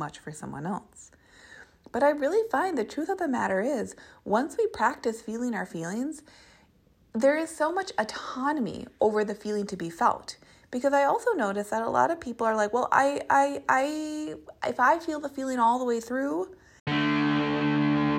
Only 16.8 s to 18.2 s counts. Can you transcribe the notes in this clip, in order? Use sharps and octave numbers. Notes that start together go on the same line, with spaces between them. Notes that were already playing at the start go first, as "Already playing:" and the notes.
D3 A3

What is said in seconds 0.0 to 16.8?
much for someone else. But I really find the truth of the matter is once we practice feeling our feelings, there is so much autonomy over the feeling to be felt. Because I also notice that a lot of people are like, well, I, I, I, if I feel the feeling all the way through,